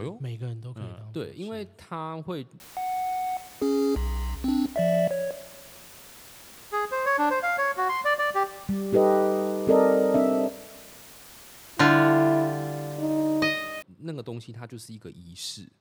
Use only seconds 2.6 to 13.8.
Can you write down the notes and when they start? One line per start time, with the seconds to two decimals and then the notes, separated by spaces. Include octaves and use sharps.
2.77 F#5
3.62 C#4 G#4
3.96 B1
4.44 C4 D4
4.76 F3 D5 E5
5.11 C#5
6.72 G#4
6.92 C5
7.05 C#5
7.18 D4
7.30 C5
7.43 F5
7.58 C#5
7.77 F#4
7.89 C6
8.05 D5
8.19 D5
8.35 G4
8.69 G3
8.93 D#4 G4 A4 B4 D#5
9.67 G3 C4 A4 A#4 D5 D#5
10.14 C4 D4 E5
11.79 D3 G3 E4 F4
12.99 D#4
13.42 D#5